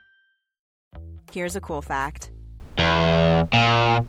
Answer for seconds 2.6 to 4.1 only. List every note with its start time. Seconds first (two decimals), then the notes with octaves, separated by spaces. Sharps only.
2.79 E2
3.53 A#2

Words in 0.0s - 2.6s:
Here's a cool fact